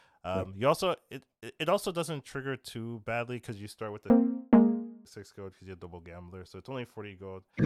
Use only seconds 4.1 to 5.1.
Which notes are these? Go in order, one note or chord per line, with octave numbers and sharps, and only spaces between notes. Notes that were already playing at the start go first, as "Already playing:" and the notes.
Already playing: A#3 C4
G#3 A#3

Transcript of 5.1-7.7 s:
six gold because you're a double gambler, so it's only forty gold,